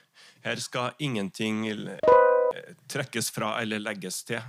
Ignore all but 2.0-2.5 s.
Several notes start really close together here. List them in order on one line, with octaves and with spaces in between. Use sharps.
D#5 B4 C5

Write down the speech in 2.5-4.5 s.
trekkes fra eller legges til.